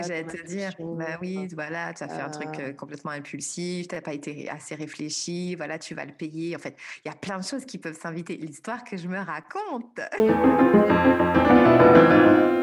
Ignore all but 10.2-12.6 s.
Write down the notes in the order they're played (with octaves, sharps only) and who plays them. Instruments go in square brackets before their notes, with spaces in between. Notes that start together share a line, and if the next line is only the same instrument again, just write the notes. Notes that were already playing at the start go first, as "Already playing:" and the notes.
Already playing: [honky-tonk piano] A3
E2
[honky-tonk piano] C4 [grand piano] G#4
[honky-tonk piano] C4 [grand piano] F4
[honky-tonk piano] G#3
F2
C4
F2
[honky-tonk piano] E2 [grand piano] C4
[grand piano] D4
[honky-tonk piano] B3
[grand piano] F4
[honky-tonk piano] B2 [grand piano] E4
[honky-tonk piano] F1 [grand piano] B3
[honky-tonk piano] E3 [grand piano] C4
[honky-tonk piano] G#2 [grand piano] F4
[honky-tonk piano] G#2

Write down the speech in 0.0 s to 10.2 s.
que j'allais te dire. Bah oui, voilà, tu as fait un truc Euh, complètement impulsif, tu n'as pas été assez réfléchi, voilà, tu vas le payer. En fait, il y a plein de choses qui peuvent s'inviter. L'histoire que je me raconte.